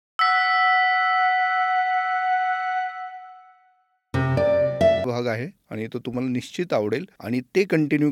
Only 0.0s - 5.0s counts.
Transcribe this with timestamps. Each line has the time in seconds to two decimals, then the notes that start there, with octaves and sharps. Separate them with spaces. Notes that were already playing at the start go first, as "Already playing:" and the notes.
0.19 F#5 E6 B6
4.14 C3
4.37 D5
4.81 E5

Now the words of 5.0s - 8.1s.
भाग आहे आणि तो तुम्हाला निश्चित आवडेल. आणि ते कंटिन्यू